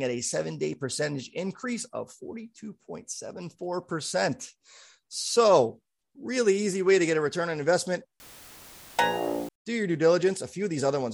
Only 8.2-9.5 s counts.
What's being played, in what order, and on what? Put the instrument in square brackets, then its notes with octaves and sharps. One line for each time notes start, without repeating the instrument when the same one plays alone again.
[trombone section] A#1 [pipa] B4 G#5 A#5